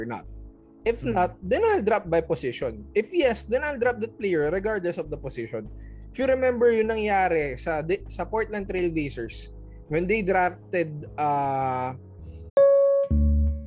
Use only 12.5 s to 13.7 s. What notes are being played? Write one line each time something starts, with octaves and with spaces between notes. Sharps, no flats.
C#5
D2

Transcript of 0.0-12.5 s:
not. If Hmm. not, then I'll draft by position. If yes, then I'll draft that player regardless of the position. If you remember yung nangyari sa sa Portland Trail Blazers when they drafted uh